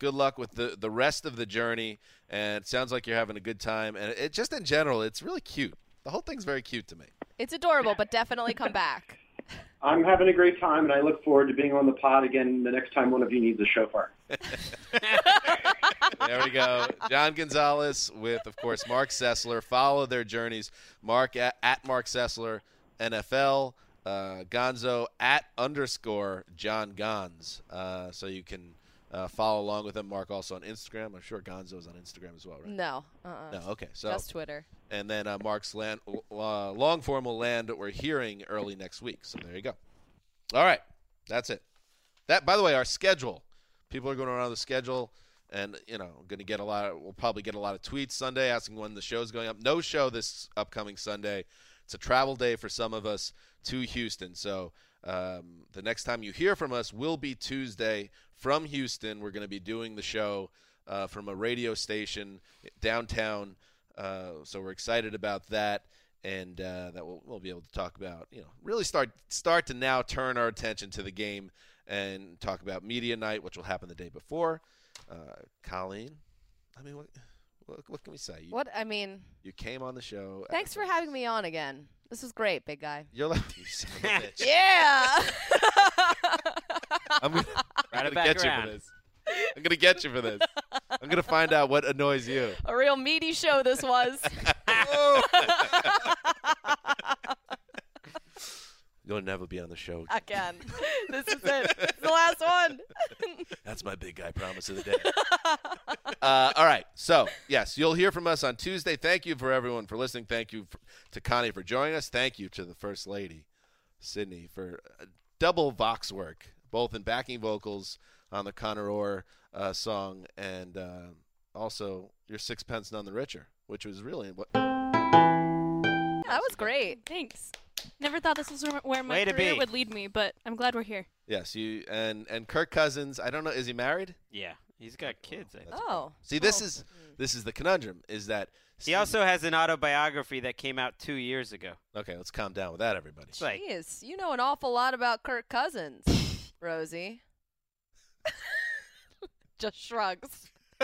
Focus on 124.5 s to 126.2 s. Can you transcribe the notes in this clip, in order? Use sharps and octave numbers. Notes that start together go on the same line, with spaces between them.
C4
E4
E3
G5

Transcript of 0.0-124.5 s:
Good luck with the, the rest of the journey. And it sounds like you're having a good time. And it just in general, it's really cute. The whole thing's very cute to me. It's adorable, but definitely come back. I'm having a great time, and I look forward to being on the pod again the next time one of you needs a chauffeur. there we go. John Gonzalez with, of course, Marc Sessler. Follow their journeys. Marc at, at Marc Sessler, NFL. Uh, Gonzo at underscore John Gons. Uh, so you can uh, follow along with him. Marc also on Instagram. I'm sure Gonzo's on Instagram as well, right? No. Uh-uh. No. Okay. So Just Twitter. And then uh, Marc's land, uh, long form will land. We're hearing early next week. So there you go. All right. That's it. That, by the way, our schedule. People are going around the schedule, and you know, going to get a lot. Of, we'll probably get a lot of tweets Sunday asking when the show's going up. No show this upcoming Sunday. It's a travel day for some of us to Houston. So um, the next time you hear from us will be Tuesday from Houston. We're going to be doing the show uh, from a radio station downtown. Uh, so we're excited about that, and uh, that we'll, we'll be able to talk about. You know, really start start to now turn our attention to the game and talk about media night, which will happen the day before. Uh, Colleen, I mean, what, what, what can we say? You, What I mean, You came on the show. thanks for having me on again. This was great, big guy. You're like, you son of a bitch. Yeah. I'm gonna, Right I'm gonna back get you around. for this. I'm gonna get you for this. I'm gonna find out what annoys you. A real meaty show this was. You'll never be on the show. Again. This is it. It's the last one. That's my big guy promise of the day. uh, all right. So, yes, you'll hear from us on Tuesday. Thank you for everyone for listening. Thank you for, to Connie for joining us. Thank you to the First Lady, Sydney, for uh, double Vox work, both in backing vocals on the Conor Orr uh, song and uh, also your Sixpence None the Richer, which was really what.